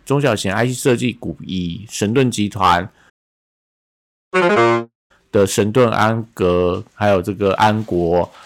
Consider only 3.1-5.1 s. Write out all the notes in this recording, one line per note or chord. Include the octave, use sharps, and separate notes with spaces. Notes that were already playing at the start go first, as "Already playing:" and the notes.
F#3
F3
G#3
A#2